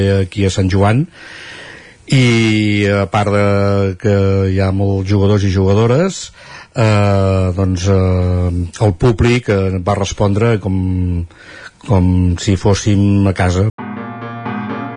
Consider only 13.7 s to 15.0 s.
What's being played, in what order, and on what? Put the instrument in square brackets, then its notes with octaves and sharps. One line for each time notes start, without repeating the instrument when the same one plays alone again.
[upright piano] G#2 B2
A#2
A#2
G#2 B2
A#2 C#3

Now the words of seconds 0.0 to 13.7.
aquí a Sant Joan. I a part de que hi ha molts jugadors i jugadores eh, doncs eh, el públic eh, va respondre com, com si fóssim a casa.